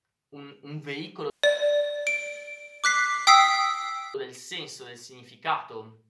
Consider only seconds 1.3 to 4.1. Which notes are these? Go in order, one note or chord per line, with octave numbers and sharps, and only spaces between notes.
D5
D7
D6 F#6 B6 C7
G5 D#6 E6 B6 C7